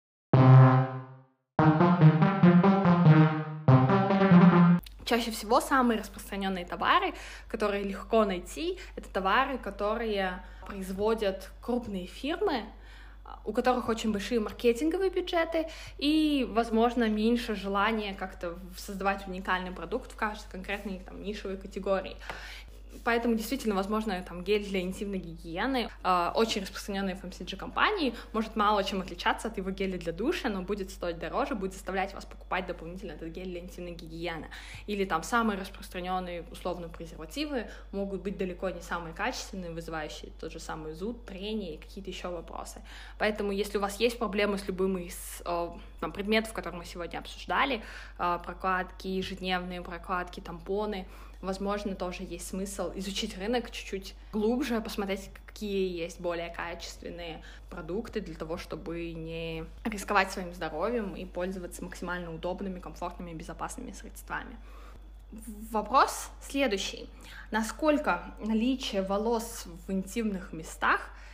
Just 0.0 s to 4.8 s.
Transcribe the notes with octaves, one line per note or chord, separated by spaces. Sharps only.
C3
D#3
F3
D#3
G3
F3
G3
F3
D#3
C3
G3
G3
G3
F3
G3
F3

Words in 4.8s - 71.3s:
Чаще всего самые распространенные товары, которые легко найти, это товары, которые производят крупные фирмы, у которых очень большие маркетинговые бюджеты и, возможно, меньше желания как-то создавать уникальный продукт в каждой конкретной там, нишевой категории. Поэтому действительно, возможно, там гель для интимной гигиены, э, очень распространенный в FMCG компании, может мало чем отличаться от его геля для душа, но будет стоить дороже, будет заставлять вас покупать дополнительно этот гель для интимной гигиены. Или там самые распространенные условно презервативы могут быть далеко не самые качественные, вызывающие тот же самый зуд, трение и какие-то еще вопросы. Поэтому, если у вас есть проблемы с любым из э, там, предметов, которые мы сегодня обсуждали, э, прокладки, ежедневные прокладки, тампоны, возможно, тоже есть смысл изучить рынок чуть-чуть глубже, посмотреть, какие есть более качественные продукты для того, чтобы не рисковать своим здоровьем и пользоваться максимально удобными, комфортными, безопасными средствами. Вопрос следующий. Насколько наличие волос в интимных местах